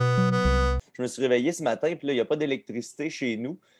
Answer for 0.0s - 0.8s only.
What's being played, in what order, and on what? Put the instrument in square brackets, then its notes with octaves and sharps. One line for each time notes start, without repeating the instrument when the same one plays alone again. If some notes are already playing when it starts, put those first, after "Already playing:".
Already playing: [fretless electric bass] B2 [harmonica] B3
[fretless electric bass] F#3
[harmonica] B3
[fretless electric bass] C2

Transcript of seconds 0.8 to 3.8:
je me suis réveillé ce matin, puis là, il n'y a pas d'électricité chez nous.